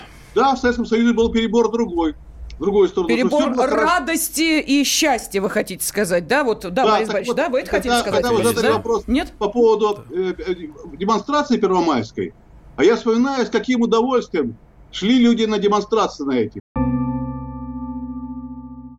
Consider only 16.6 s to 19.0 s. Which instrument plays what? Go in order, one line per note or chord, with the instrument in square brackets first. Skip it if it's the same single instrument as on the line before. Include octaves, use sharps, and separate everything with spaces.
[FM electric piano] C2 B3 C4 A5 D6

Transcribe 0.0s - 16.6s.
Да, в Советском Союзе был перебор другой. в другую сторону. Перебор радости и счастья, вы хотите сказать, да? Вот, да, да Борис Борисович, вот, да, вы это хотите сказать? Когда вы задали да? вопрос Нет? по поводу э, э, демонстрации первомайской, а я вспоминаю, с каким удовольствием шли люди на демонстрации на эти.